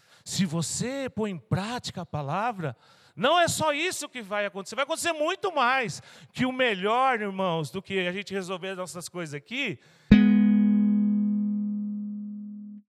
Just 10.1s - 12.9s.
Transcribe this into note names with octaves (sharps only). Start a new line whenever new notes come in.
G#3 B3